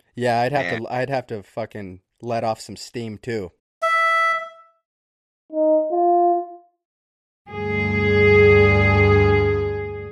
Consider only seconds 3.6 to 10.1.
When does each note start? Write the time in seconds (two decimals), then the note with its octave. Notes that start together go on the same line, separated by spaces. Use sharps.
3.82 E5
5.52 D#4
5.92 F4
7.50 D2 G2 G#4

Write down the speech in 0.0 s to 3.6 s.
Yeah, I'd have Yeah. to I'd have to fucking let off some steam too.